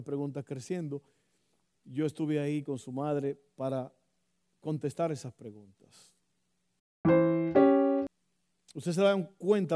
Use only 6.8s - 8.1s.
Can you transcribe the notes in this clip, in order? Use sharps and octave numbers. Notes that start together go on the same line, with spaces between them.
E3 C5
C#4 G4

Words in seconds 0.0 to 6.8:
preguntas creciendo. Yo estuve ahí con su madre para contestar esas preguntas.